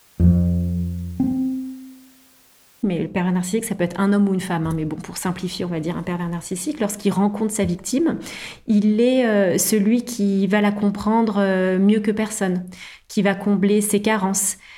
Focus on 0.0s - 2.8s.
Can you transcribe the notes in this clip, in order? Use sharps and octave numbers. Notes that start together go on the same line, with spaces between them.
F2
C4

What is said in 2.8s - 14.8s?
mais le pervers narcissique, ça peut être un homme ou une femme, hein, mais bon, pour simplifier, on va dire un pervers narcissique, lorsqu'il rencontre sa victime, il est euh, celui qui va la comprendre euh, mieux que personne, qui va combler ses carences